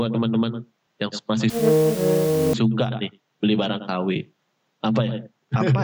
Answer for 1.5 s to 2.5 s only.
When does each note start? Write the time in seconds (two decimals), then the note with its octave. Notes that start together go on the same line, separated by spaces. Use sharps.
1.51 A#3
1.58 D#3 A3
1.85 A3
1.93 D#3 F#3
2.28 F2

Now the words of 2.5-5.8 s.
suka nih beli barang KW apa ya apa